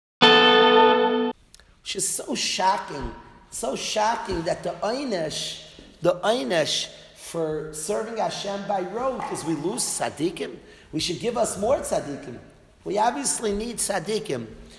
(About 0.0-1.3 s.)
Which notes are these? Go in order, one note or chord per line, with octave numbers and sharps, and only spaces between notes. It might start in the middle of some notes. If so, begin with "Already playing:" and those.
B3 A4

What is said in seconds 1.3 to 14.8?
which is so shocking, so shocking that the einish, the einish for serving Hashem by rote is we lose tzaddikim. We should give us more tzaddikim. We obviously need tzaddikim